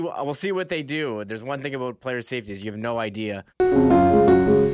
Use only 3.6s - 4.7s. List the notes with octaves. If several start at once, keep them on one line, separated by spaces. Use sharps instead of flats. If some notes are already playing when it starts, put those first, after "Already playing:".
Already playing: F#4
F2 C#3
F#2 F4
C#3 G#3
F#2 F#4
C#3 G#3